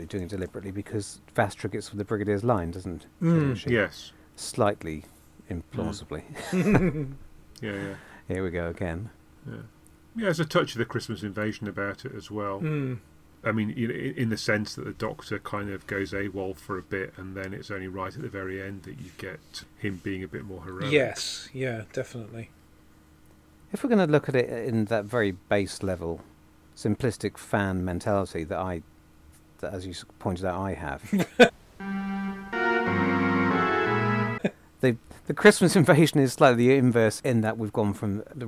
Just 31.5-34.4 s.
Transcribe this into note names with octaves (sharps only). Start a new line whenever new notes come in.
G3
A#3 F4 F#4 A#4
G2 F3 C4 C#4 A#4
E4 F#4 G#4 A4
A#2 G#3 E5 B5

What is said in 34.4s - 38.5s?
the the Christmas invasion is slightly the inverse in that we've gone from the